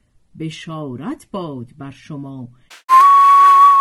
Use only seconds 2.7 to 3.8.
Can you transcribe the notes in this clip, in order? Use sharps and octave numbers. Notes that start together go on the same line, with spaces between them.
C6
C#6